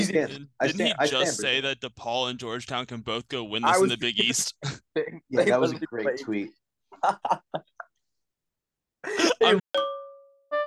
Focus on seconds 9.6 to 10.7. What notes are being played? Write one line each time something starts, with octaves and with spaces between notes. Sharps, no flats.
C#5 D6
D5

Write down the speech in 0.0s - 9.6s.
easy- stand. Didn't, I didn't stand- he I stand just say Brazil. that DePaul and Georgetown can both go win I this in the Big East? Yeah, that was a great play- tweet. I'm